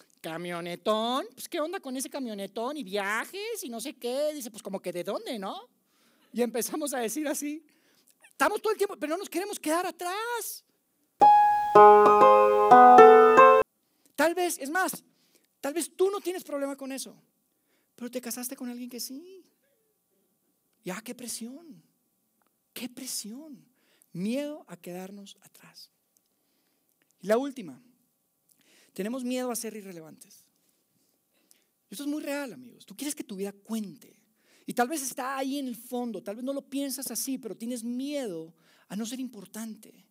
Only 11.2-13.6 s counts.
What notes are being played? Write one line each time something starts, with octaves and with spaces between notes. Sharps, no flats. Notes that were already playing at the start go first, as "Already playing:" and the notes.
G#5
G#3
D#6
C5
B3
A4
C5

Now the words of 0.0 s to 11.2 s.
camionetón, pues qué onda con ese camionetón, y viajes, y no sé qué, dice, pues como que de dónde, ¿no? Y empezamos a decir así, estamos todo el tiempo, pero no nos queremos quedar atrás.